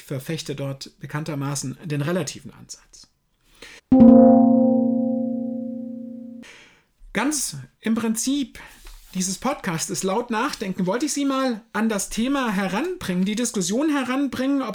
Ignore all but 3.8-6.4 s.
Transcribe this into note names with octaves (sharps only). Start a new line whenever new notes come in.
C4
A#3
C4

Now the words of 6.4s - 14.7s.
Ganz im Prinzip dieses Podcastes laut nachdenken, wollte ich Sie mal an das Thema heranbringen, die Diskussion heranbringen, ob